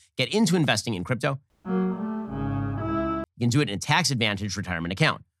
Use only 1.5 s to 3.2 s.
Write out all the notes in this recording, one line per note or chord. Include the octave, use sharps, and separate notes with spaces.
F#3 A#3
G3 A3
G#1 C#3
C#2 E4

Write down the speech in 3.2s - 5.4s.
You can do it in a tax advantage retirement account.